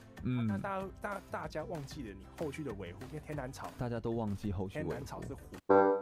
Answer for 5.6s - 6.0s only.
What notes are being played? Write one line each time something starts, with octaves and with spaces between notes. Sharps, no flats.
G2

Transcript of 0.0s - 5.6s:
嗯。那大家大大家忘记了你后续的维护，因为天然草大家都忘记后续天然草是活